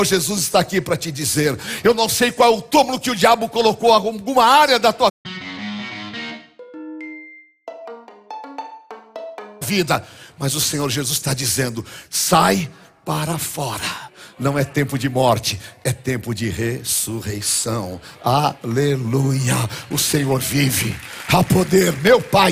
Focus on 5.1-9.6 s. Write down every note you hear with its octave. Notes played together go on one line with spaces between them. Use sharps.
F#3
F#2
G#2
B2
G#2
A#3 D#4
B4
D#4
C7
E5
A#3
G#3
A5
C#4
A5
A3
E5
G#3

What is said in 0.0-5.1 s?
Jesus está aqui para te dizer: eu não sei qual é o túmulo que o diabo colocou em alguma área da tua